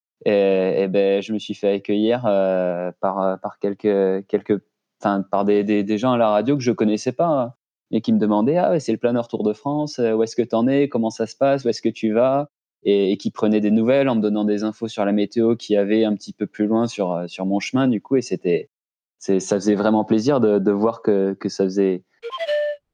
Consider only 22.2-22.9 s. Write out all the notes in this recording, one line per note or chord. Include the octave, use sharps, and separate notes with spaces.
A#4
C6
E5
D5